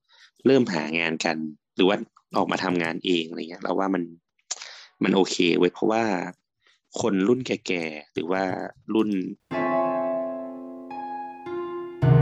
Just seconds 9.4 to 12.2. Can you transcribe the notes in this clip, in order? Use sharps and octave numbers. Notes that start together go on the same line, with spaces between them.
C4 F4 A4 C#5 E5 G#5
G#5
F4
F1 C#2 C3 D#3 F#5